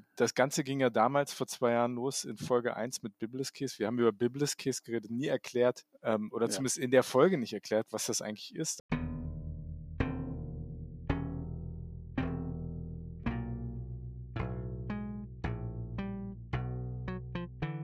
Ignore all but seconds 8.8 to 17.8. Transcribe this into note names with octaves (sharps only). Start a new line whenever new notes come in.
E1 D#2 D3 B3
E1 D#2 D3 C4
E1 E2 C3 C#4
E1 E2 C3 C4
B1 A#2 A#3
B1 A2
G#3
A#1 A2
G3
B1 B2
F#3
F3
D3 E3